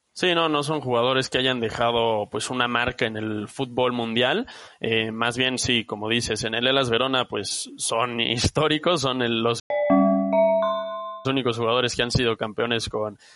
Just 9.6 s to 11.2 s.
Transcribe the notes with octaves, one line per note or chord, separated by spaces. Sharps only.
D5
G3
E5
C6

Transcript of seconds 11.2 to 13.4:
únicos jugadores que han sido campeones con,